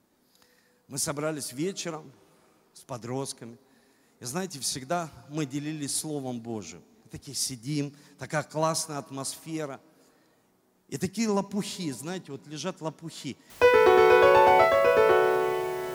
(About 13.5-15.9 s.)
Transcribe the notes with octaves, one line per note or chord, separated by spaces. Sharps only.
B4
A4
F#4
A4
B4
C#5
A5
F#5
E5
C#5
B4
A4
F#4